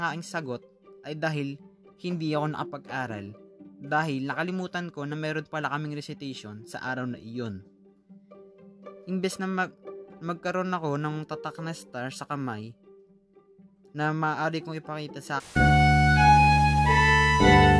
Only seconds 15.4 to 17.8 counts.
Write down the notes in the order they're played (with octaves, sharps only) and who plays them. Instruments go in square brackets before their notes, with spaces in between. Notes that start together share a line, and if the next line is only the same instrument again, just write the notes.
[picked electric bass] D2 [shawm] F#5
[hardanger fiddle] G#5
[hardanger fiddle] A4 [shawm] B5
[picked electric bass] D2 G2 [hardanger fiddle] A4 F#5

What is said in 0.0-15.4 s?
aking sagot ay dahil hindi ako nakapag-aral dahil nakalimutan ko na meron pala kaming recitation sa araw na iyon. Imbes na mag magkaroon ako ng tatak na star sa kamay na maaari kong ipakita sa